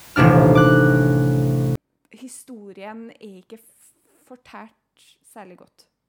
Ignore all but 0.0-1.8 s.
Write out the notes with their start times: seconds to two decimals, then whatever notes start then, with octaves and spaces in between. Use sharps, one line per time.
0.16 D#1 A1 C3 D4 F6
0.55 D6 F#6